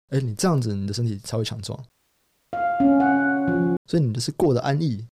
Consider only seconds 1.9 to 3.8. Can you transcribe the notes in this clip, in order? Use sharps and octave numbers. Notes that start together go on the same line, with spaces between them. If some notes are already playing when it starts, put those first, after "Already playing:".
F5
C#4
F#5
F3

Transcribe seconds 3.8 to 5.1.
所以你就是过得安逸。